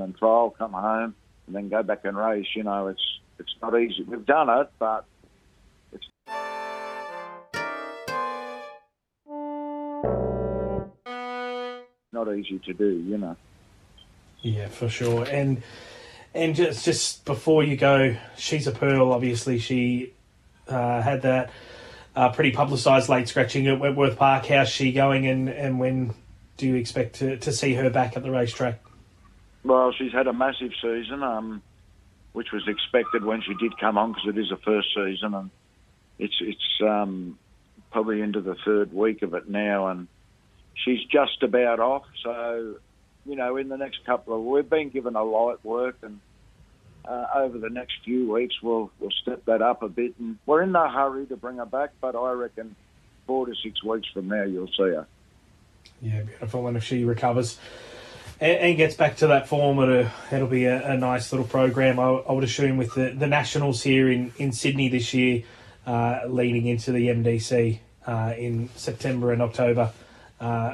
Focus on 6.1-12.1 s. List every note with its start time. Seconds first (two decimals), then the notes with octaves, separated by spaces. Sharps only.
6.27 C3 A3 D5 A5
7.07 F3 G#3 C5
7.54 C#4 D#4 A#4 D5 E5
8.08 B3 C5 D5 G#5
9.29 D4
10.04 B1 G3 A3 E5
11.07 B3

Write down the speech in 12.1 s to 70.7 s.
not easy to do, you know. Yeah, for sure. And and just just before you go, she's a pearl. Obviously, she uh, had that uh, pretty publicised late scratching at Wentworth Park. How's she going, and, and when do you expect to, to see her back at the racetrack? Well, she's had a massive season, um, which was expected when she did come on because it is a first season, and it's it's um, probably into the third week of it now, and she's just about off. So, you know, in the next couple of we've been given a light work, and uh, over the next few weeks we'll we'll step that up a bit, and we're in no hurry to bring her back, but I reckon four to six weeks from now you'll see her. Yeah, beautiful, and if she recovers and, and gets back to that form, it'll, it'll be a, a nice little program. I, I, would assume with the, the Nationals here in, in Sydney this year, uh, leading into the MDC uh, in September and October, uh,